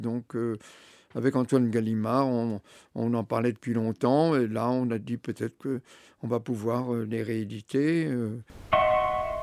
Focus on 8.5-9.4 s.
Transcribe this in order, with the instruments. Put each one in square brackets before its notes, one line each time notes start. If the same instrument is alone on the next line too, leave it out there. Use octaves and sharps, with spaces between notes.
[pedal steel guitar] D#5 E5 F#5 C6 C#6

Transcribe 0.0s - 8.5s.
Donc, avec Antoine Gallimard, on, on, en parlait depuis longtemps. Et là, on a dit peut-être qu'on va pouvoir les rééditer